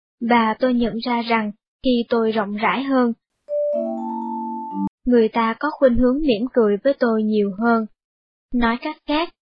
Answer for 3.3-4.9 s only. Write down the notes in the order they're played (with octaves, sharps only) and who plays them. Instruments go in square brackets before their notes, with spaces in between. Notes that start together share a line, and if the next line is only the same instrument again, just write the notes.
[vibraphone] D5
A#3 C#4 E4 E5
G5
A5
A#5
A5
G3 D4 F4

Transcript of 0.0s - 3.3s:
và tôi nhận ra rằng khi tôi rộng rãi hơn,